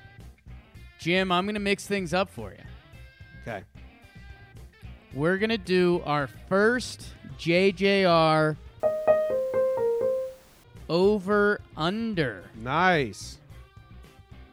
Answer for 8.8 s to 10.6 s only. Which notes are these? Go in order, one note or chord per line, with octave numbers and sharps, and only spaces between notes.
D#5
D#5
C5
C5
A#4
C5